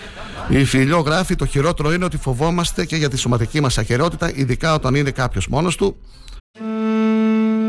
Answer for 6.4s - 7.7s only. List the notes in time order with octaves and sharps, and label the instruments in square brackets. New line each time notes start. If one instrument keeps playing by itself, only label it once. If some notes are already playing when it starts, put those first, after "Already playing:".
[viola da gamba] A3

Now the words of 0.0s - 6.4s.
η Φιλιό γράφει: Το χειρότερο είναι ότι φοβόμαστε και για τη σωματική μας ακαιρεότητα, ειδικά όταν είναι κάποιος μόνος του.